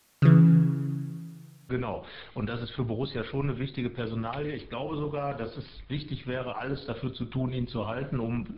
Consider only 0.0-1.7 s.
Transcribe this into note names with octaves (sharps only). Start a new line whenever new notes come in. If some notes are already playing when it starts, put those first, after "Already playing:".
C#3 E3